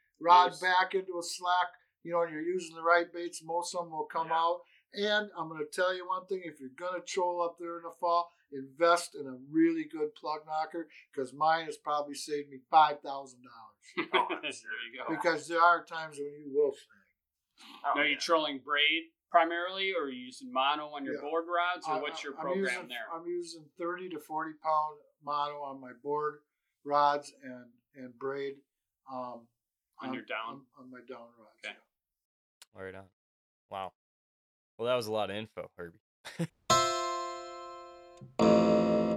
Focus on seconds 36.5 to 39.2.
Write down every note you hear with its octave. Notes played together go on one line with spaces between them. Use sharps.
F4 C5 E5
A1 F2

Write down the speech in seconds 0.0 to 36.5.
rod Yes. back into a slack, you know, and you're using the right baits, most of them will come Yeah. out. And I'm going to tell you one thing: if you're going to troll up there in the fall, invest in a really good plug knocker because mine has probably saved me five thousand dollars. Oh, there you go. Because there are times when you will snag. Oh, Now, are you yeah. trolling braid primarily, or are you using mono on your Yeah. board rods, or I- what's your I'm program using, there? I'm using 30 to 40 pound mono on my board rods and and braid. Um, On your down? On, on my down rods. Okay. yeah. Right on. Wow. Well, that was a lot of info, Herbie.